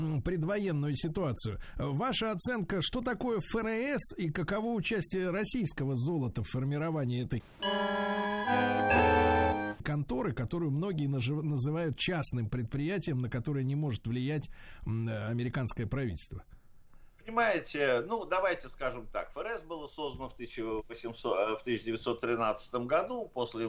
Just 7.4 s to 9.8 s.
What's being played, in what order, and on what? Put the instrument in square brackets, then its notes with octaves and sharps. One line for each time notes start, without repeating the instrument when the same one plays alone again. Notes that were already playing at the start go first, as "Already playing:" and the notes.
[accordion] G3 [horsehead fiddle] G#3 [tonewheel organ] B5 G#6
[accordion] G#2 G5 [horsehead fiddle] B3
[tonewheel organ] E2 C#5 A5 [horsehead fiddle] B3 A4